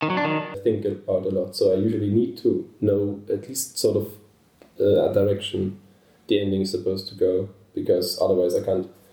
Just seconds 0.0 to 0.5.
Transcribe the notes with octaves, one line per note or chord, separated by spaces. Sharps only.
D#3
F#3
D4
D#3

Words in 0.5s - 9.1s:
think about a lot. So I usually need to know at least sort of uh, a direction the ending is supposed to go because otherwise I can't.